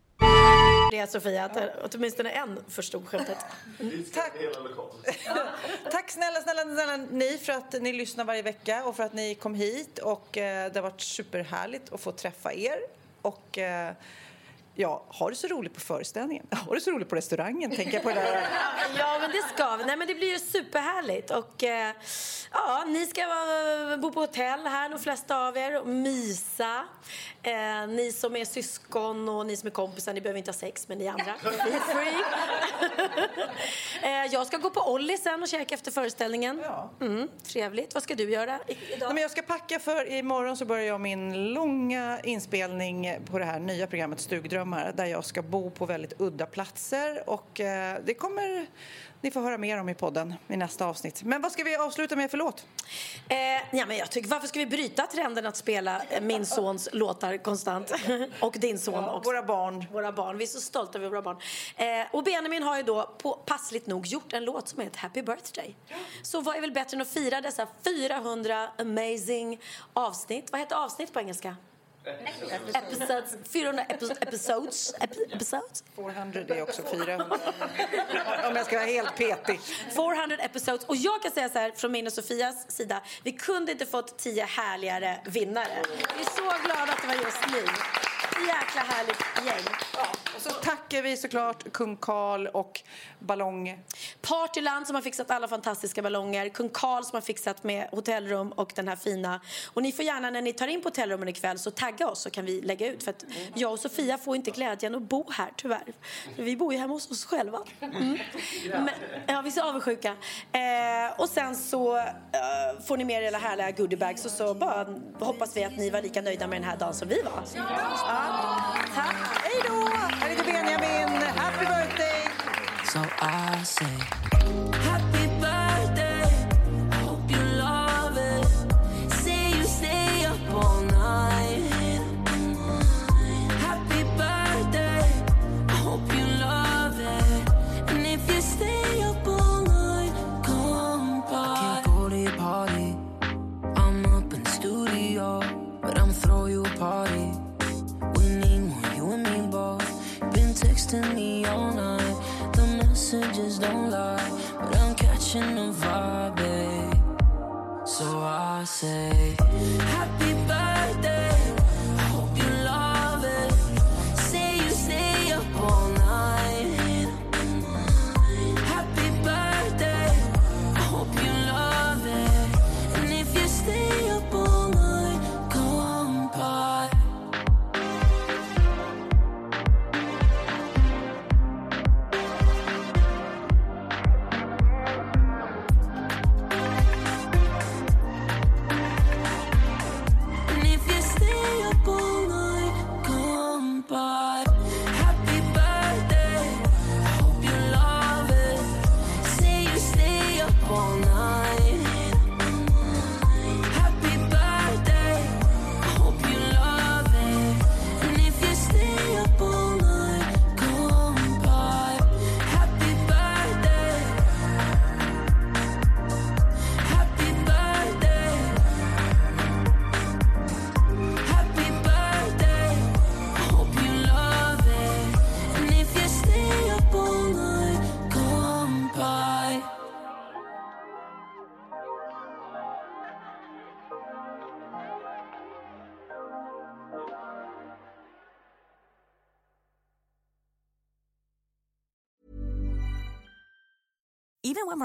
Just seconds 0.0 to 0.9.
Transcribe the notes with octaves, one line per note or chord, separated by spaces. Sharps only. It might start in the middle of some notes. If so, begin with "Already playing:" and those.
D#1 A4 A5 B5 D6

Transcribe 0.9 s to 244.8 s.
det Sofia, att åtminstone en förstod skämtet. Tack. Tack snälla, snälla, snälla ni för att ni lyssnar varje vecka och för att ni kom hit och eh, det har varit superhärligt att få träffa er och eh, ja, ha det så roligt på föreställningen. Ha det så roligt på restaurangen, tänker jag på det. Ja, men det ska vi. Nej, men det blir ju superhärligt. Och eh, ja, ni ska eh, bo på hotell här, de flesta av er, och mysa. Eh, ni som är syskon och ni som är kompisar, ni behöver inte ha sex, men ni andra, free. eh, jag ska gå på Olli sen och käka efter föreställningen. Mm, trevligt. Vad ska du göra Nej, idag? men jag ska packa för imorgon så börjar jag min långa inspelning på det här nya programmet Stugdrömmar där jag ska bo på väldigt udda platser och eh, det kommer ni få höra mer om i podden i nästa avsnitt. Men vad ska vi avsluta med för låt? Eh, ja, men jag tycker, varför ska vi bryta trenden att spela eh, min sons låtar konstant? och din son också. Våra barn. Våra barn. Vi är så stolta över våra barn. Eh, och Benjamin har ju då på, passligt nog gjort en låt som heter Happy Birthday. Så vad är väl bättre än att fira dessa 400 amazing avsnitt? Vad heter avsnitt på engelska? Episodes. 400 epi- episodes. Epi- episodes. 400 är också 400. Om jag ska vara helt petig. 400 episodes. Och jag kan säga så här från min och Sofias sida. Vi kunde inte fått tio härligare vinnare. Vi är så glada att det var just ni. Jäkla härligt gäng. Och så tackar vi såklart kung Karl och Ballong. Partyland som har fixat alla fantastiska ballonger. Kung Karl som har fixat med hotellrum och den här fina. Och ni får gärna när ni tar in på hotellrummen ikväll så tagga oss så kan vi lägga ut. För att jag och Sofia får inte glädjen att bo här tyvärr. Vi bor ju hemma hos oss själva. Mm. Men, ja, vi är så avundsjuka. Eh, och sen så eh, får ni med er era härliga goodiebags och så bara hoppas vi att ni var lika nöjda med den här dagen som vi var. Ja. Tack. Hej då! Här är Benjamin. Happy birthday! So I say, Happy birthday. Hope you love it. Say you stay up all night. Happy birthday. Hope you love it. And if you stay up all night, come by. I can't go to your party. I'm up in the studio, but I'ma throw you a party. We need one, you and me both. Been texting me all night. Messages don't lie, but I'm catching a vibe, babe. So I say, Happy